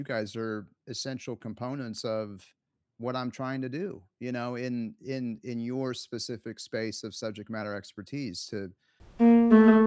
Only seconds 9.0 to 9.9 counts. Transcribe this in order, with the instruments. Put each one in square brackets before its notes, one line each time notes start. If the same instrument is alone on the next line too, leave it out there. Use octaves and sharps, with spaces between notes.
[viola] A#3
A3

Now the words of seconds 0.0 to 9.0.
guys are essential components of what I'm trying to do. You know, in in in your specific space of subject matter expertise to